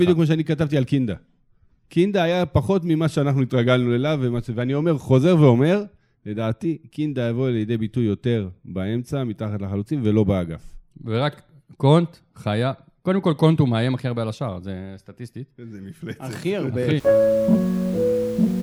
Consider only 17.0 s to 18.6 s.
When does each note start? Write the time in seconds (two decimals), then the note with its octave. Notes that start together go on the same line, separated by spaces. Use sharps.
17.03 A2 C#5
17.48 F#3 A#3
17.93 A2 B4
18.38 F#3 A#3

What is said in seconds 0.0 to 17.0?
בדיוק מה שאני כתבתי על קינדה. קינדה היה פחות ממה שאנחנו התרגלנו אליו, ואני אומר, חוזר ואומר, לדעתי, קינדה יבוא לידי ביטוי יותר באמצע, מתחת לחלוצים, ולא באגף. ורק קונט, חיה, קודם כל קונט הוא מאיים הכי הרבה על השער, זה סטטיסטית. איזה מפלצת. הכי הרבה.